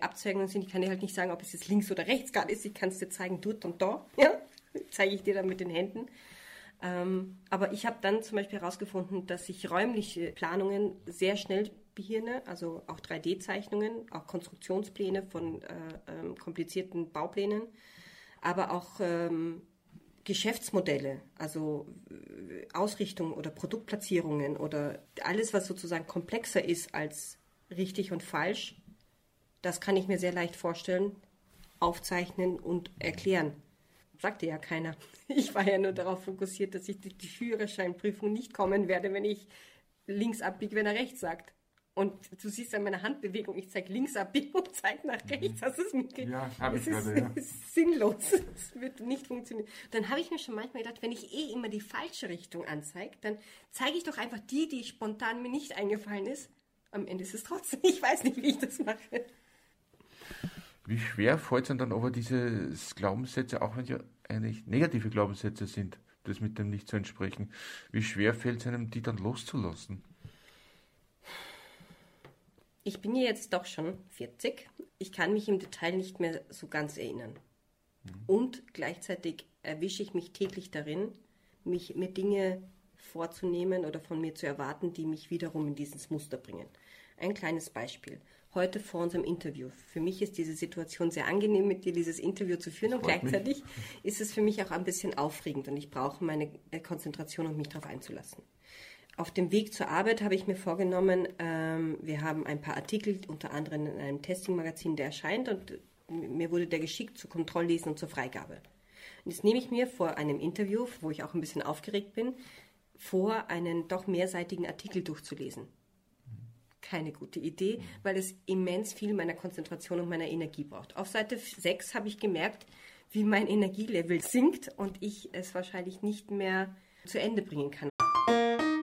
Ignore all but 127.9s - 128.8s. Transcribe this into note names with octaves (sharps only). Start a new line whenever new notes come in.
D6
C6
A#3
D#4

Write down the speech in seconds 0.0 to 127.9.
Abzweigungen sind. Ich kann dir halt nicht sagen, ob es jetzt links oder rechts gerade ist. Ich kann es dir zeigen, dort und da. Ja, zeige ich dir dann mit den Händen. Ähm, aber ich habe dann zum Beispiel herausgefunden, dass ich räumliche Planungen sehr schnell behirne, also auch 3D-Zeichnungen, auch Konstruktionspläne von äh, ähm, komplizierten Bauplänen, aber auch ähm, Geschäftsmodelle, also äh, Ausrichtung oder Produktplatzierungen oder alles, was sozusagen komplexer ist als richtig und falsch, das kann ich mir sehr leicht vorstellen, aufzeichnen und erklären. Sagte ja keiner. Ich war ja nur darauf fokussiert, dass ich die Führerscheinprüfung nicht kommen werde, wenn ich links abbiege, wenn er rechts sagt. Und du siehst an meiner Handbewegung, ich zeige links abbiegen und zeige nach rechts. Das ist mir ja, habe ich gerade, ja. ist sinnlos. Es wird nicht funktionieren. Dann habe ich mir schon manchmal gedacht, wenn ich eh immer die falsche Richtung anzeige, dann zeige ich doch einfach die, die spontan mir nicht eingefallen ist. Am Ende ist es trotzdem. Ich weiß nicht, wie ich das mache. Wie schwer fällt es dann aber diese Glaubenssätze, auch wenn sie eigentlich negative Glaubenssätze sind, das mit dem nicht zu entsprechen, wie schwer fällt es einem, die dann loszulassen? Ich bin ja jetzt doch schon 40. Ich kann mich im Detail nicht mehr so ganz erinnern. Mhm. Und gleichzeitig erwische ich mich täglich darin, mich mir Dinge vorzunehmen oder von mir zu erwarten, die mich wiederum in dieses Muster bringen. Ein kleines Beispiel. Heute vor unserem Interview. Für mich ist diese Situation sehr angenehm, mit dir dieses Interview zu führen und gleichzeitig mich. ist es für mich auch ein bisschen aufregend und ich brauche meine Konzentration, um mich darauf einzulassen auf dem Weg zur Arbeit habe ich mir vorgenommen, ähm, wir haben ein paar Artikel, unter anderem in einem Testing-Magazin, der erscheint und mir wurde der geschickt zur Kontrolllesen und zur Freigabe. Und jetzt nehme ich mir vor einem Interview, wo ich auch ein bisschen aufgeregt bin, vor, einen doch mehrseitigen Artikel durchzulesen. Keine gute Idee, weil es immens viel meiner Konzentration und meiner Energie braucht. Auf Seite 6 habe ich gemerkt, wie mein Energielevel sinkt und ich es wahrscheinlich nicht mehr zu Ende bringen kann